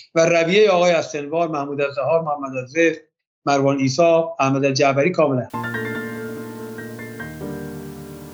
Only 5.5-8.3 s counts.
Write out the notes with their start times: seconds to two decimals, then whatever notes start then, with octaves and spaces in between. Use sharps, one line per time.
5.53 A#2 A5 C6
5.64 F6 A6
5.74 A3 G6 A#6
5.85 A6 C7
5.95 A#2 F6 A6
6.16 A3
6.37 A#2
6.57 A3
6.78 A#2 G6 A#6
6.99 A3 A6 C7
7.19 D#2 G6 A#6
7.41 D3 G3 A#3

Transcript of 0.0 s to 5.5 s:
و رویه آقای استنوار محمود الزهار محمد الزهر مروان ایسا احمد الجعبری کاملا.